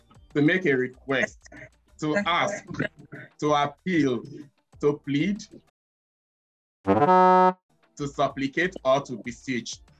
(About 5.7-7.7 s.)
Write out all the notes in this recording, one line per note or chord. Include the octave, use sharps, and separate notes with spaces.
G2
A2
D3
F#3